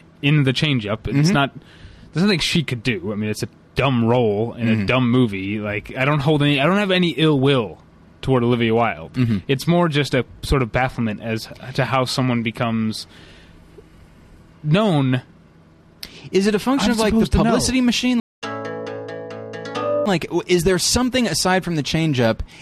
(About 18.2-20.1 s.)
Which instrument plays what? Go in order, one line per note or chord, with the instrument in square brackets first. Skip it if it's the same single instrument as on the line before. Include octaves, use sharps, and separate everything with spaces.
[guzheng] A2 C#4 E4
E3
A2
E3
A2
E3
C#4
A2 B3 D4